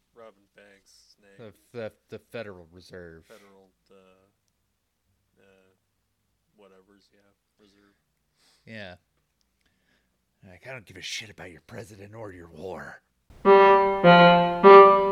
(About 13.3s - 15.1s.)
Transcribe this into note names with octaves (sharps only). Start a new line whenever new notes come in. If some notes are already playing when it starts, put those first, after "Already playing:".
G3
F3
G3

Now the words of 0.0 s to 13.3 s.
Robin Banks, Snake, The, the, the Federal Reserve. federal, uh, uh, whatever's yeah, reserve. Yeah. Like, I don't give a shit about your president or your war.